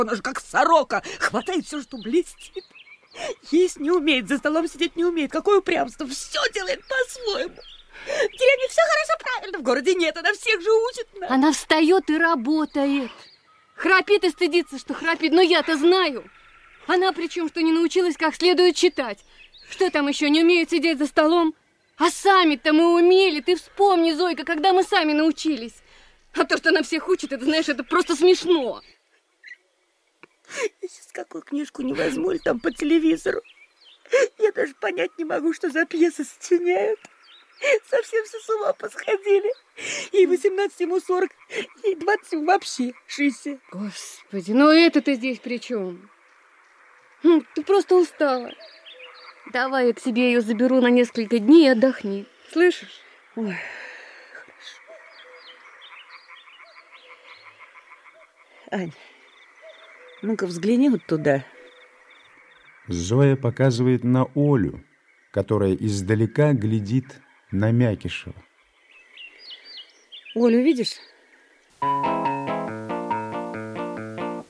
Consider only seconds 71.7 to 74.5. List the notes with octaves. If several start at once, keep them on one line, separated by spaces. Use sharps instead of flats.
C#3 B5
E3 G#3 C4 E4 A#5
C#3 A#5
E3 G#3 C4 E4
A2
F3 A#3 D4
A2 A#5
F3 A#3 D4
A2
F3 A#3 D4
A2
F3 A#3 D4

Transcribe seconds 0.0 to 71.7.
она же как сорока. Хватает все, что блестит. Есть не умеет, за столом сидеть не умеет. Какое упрямство. Все делает по-своему. В деревне все хорошо, правильно, в городе нет, она всех же учит. нас. Она встает и работает. Храпит и стыдится, что храпит, но я-то знаю. Она причем, что не научилась как следует читать. Что там еще, не умеют сидеть за столом? А сами-то мы умели, ты вспомни, Зойка, когда мы сами научились. А то, что она всех учит, это, знаешь, это просто смешно. Я сейчас какую книжку не возьму, или там по телевизору. Я даже понять не могу, что за пьесы сочиняют. Совсем все с ума посходили. Ей 18, ему 40, ей 20 вообще 60. Господи, ну это-то здесь при чем? Ну, ты просто устала. Давай я к себе ее заберу на несколько дней и отдохни. Слышишь? Ой, Ань, ну-ка взгляни вот туда. Зоя показывает на Олю, которая издалека глядит на Мякишева. Олю видишь?